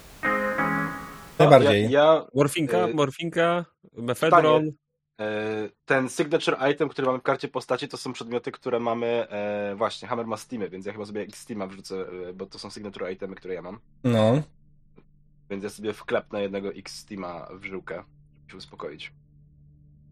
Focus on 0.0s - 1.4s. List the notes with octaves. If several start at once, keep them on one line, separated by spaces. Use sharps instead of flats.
G#3 C4 D#4
E3 G#3 C#4